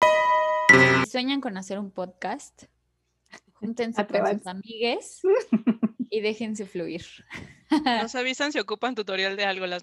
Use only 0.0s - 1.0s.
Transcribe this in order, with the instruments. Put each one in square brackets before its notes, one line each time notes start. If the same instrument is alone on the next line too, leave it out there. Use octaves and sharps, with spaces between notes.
[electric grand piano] D#5 B5
[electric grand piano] F#2 C3 [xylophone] B6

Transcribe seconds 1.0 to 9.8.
sueñan con hacer un podcast, júntense con sus amigues y déjense fluir. Nos avisan si ocupan tutorial de algo, las